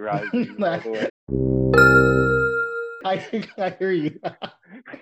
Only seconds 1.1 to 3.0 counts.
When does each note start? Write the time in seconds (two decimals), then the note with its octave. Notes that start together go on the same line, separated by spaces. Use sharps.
1.30 C2
1.74 A#4 F6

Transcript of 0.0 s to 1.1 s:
Rising. the way.